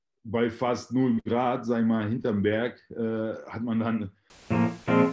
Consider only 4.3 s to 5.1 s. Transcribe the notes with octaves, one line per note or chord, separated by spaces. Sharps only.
A2 F3 A#3
A#2 F3 G#3 C4 F4